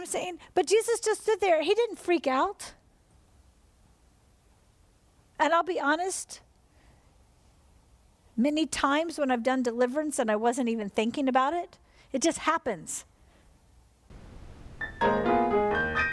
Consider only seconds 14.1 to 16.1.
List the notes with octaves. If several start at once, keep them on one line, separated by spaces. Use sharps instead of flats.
A6
D#1 G#3 A#3 C5 A#5 G#6
A#3 B3 F4 G#4
G#3 G#4
D#2 G6
D#6 G6 A6 A#6 D7 D#7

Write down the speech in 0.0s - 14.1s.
I'm saying? But Jesus just stood there. He didn't freak out. And I'll be honest, many times when I've done deliverance and I wasn't even thinking about it, it just happens.